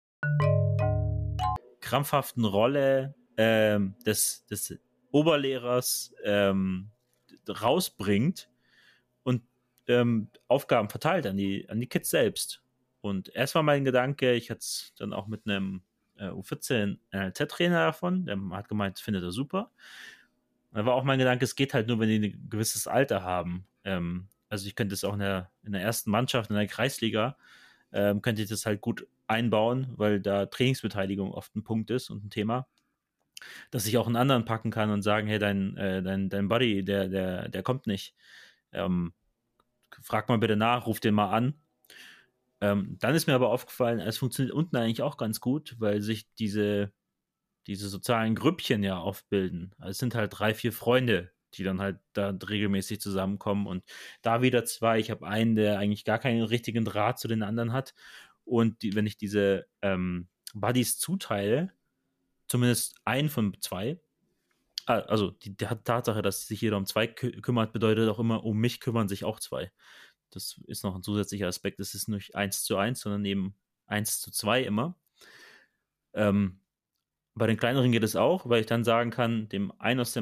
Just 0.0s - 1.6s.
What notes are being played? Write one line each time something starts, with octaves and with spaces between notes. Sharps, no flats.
D3
G#2 D5 D#5
D2 G#2 D#5
F#5 G#5 C6